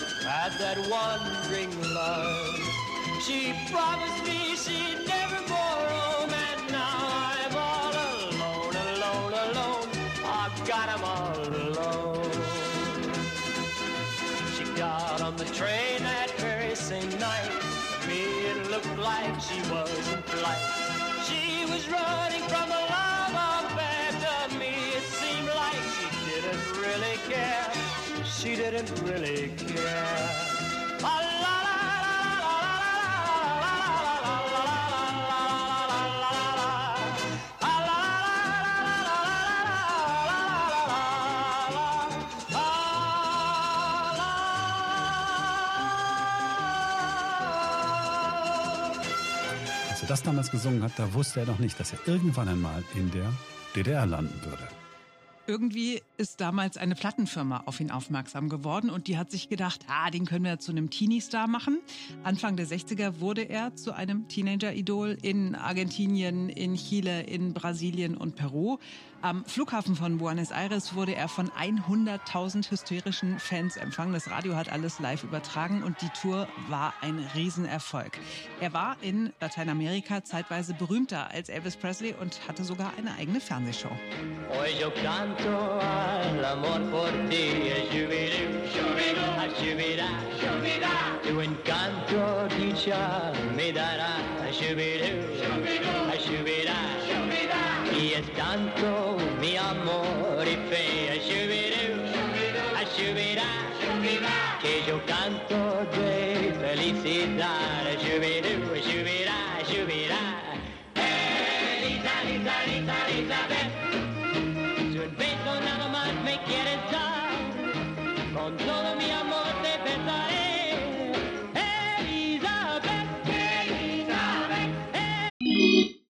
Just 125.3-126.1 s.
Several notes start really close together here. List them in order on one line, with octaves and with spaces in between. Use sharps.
B3 D#4 G#3 G4 F#4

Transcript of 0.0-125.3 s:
had that wandering love. She promised me she'd never I've got him all alone. She got on the train that very same night. Me, it looked like she was in flight. She was running from the love affair. To me, it seemed like she didn't really care. She didn't really care. La la la er das damals gesungen hat, da wusste er doch nicht, dass er irgendwann einmal in der DDR landen würde. Irgendwie ist damals eine Plattenfirma auf ihn aufmerksam geworden und die hat sich gedacht, ah, den können wir zu einem Teenie-Star machen. Anfang der 60er wurde er zu einem Teenager-Idol in Argentinien, in Chile, in Brasilien und Peru. Am Flughafen von Buenos Aires wurde er von 100.000 hysterischen Fans empfangen. Das Radio hat alles live übertragen und die Tour war ein Riesenerfolg. Er war in Lateinamerika zeitweise berühmter als Elvis Presley und hatte sogar eine eigene Fernsehshow. Hoy yo canto y es tanto mi amor y fe, que yo canto de felicidad, shubirú, shubirá, shubirá. Elisa, Lisa, Lisa, Elizabeth,